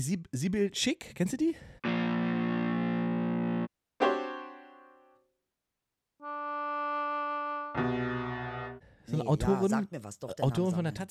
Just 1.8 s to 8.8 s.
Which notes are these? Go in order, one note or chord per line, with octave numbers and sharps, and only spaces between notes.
A#2 F3
C4 D4 F#4 G4 C5 C#5
D4
C2 B2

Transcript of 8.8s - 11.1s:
So eine Nee, Autorin. Ja, sag mir was, doch. der Autorin von der sagt.